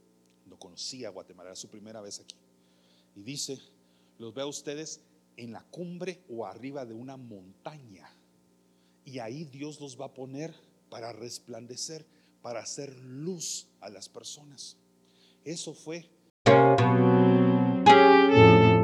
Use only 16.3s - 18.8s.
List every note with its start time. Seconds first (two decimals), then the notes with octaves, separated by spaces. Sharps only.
16.46 C3 A#3 C#4
16.78 B2 F#3 C4
17.86 C#4 G4 G#4
18.32 F2 A2 A4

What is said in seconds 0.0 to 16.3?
no conocía Guatemala, era su primera vez aquí. Y dice, los veo a ustedes en la cumbre o arriba de una montaña. Y ahí Dios los va a poner para resplandecer, para hacer luz a las personas. Eso fue